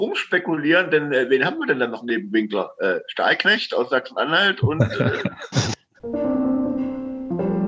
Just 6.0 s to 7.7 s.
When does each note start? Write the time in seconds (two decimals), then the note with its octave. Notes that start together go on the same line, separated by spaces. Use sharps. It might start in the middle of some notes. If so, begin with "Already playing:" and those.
6.03 A#3
6.13 D4
6.24 C4
6.34 C4
6.45 C4
6.55 D4
6.65 C4
7.30 F3
7.39 G3
7.49 A3